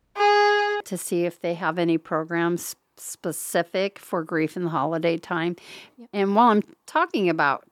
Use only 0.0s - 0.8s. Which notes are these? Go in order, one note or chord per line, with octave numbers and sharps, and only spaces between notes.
G#4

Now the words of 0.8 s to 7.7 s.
to see if they have any programs specific for grief in the holiday time. And while I'm talking about